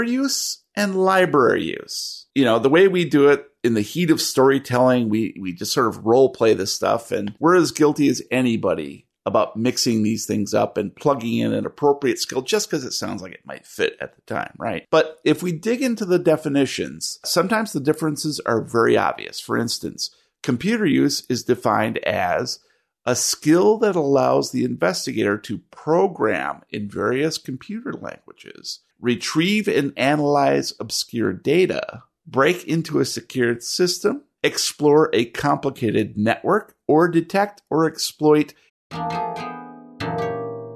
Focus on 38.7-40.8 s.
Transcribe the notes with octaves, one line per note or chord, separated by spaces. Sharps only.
E2 A#3 D4
F3 A3 G#4
B3 G#4 C5 G5
F#2 A#2 D3 E3 A#3
G4 C#5